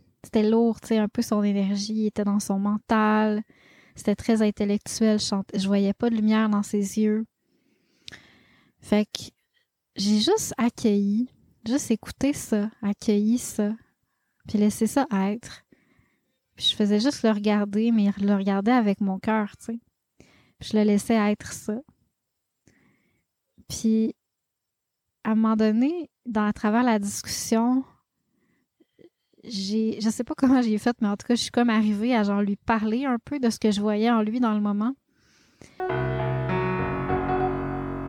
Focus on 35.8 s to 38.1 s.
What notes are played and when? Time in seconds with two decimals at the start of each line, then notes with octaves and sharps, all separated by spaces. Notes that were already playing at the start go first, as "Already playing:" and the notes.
Already playing: F#4
35.89 C2
36.19 C2
36.49 F#3
36.79 F#1
37.09 F#1 F#4
37.28 F#4
37.40 F#4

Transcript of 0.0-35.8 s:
c'était lourd, tu sais, un peu son énergie, il était dans son mental, c'était très intellectuel, je, je voyais pas de lumière dans ses yeux. Fait que j'ai juste accueilli, juste écouté ça, accueilli ça, puis laissé ça être. Puis je faisais juste le regarder, mais le regarder avec mon cœur, tu sais. Puis je le laissais être ça. Puis à un moment donné, dans à travers la discussion, j'ai je sais pas comment j'ai fait mais en tout cas je suis comme arrivée à genre lui parler un peu de ce que je voyais en lui dans le moment